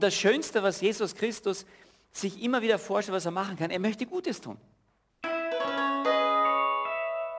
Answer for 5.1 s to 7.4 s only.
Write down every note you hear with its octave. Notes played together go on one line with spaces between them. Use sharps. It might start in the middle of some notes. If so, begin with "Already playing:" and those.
E4 E5
B4
C#5
C#4 B4
C#5
G#4 B4 D#5
C#5
E5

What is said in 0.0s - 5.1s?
das Schönste, was Jesus Christus sich immer wieder vorstellt, was er machen kann, er möchte Gutes tun.